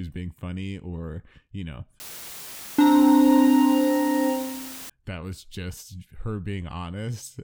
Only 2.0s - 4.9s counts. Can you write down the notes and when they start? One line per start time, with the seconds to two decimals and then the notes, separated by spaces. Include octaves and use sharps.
2.78 C4 D4 A#5